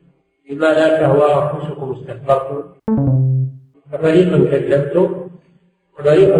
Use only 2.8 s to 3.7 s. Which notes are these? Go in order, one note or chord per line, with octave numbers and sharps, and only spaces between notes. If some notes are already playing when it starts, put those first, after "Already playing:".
A3
C#3
C3